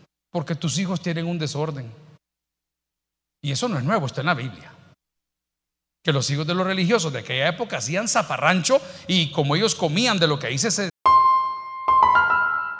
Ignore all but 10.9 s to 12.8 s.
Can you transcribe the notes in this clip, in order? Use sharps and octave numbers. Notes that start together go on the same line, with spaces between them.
C6
C6
B5
F6
E6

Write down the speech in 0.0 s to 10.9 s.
porque tus hijos tienen un desorden. Y eso no es nuevo, está en la Biblia. Que los hijos de los religiosos de aquella época hacían zafarrancho y como ellos comían de lo que ahí se,